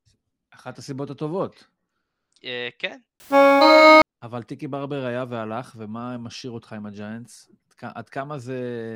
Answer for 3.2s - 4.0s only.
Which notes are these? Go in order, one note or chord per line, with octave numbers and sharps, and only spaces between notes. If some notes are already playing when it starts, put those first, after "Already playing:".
C#4
D#4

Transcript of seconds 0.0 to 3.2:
אחת הסיבות הטובות. אה, כן.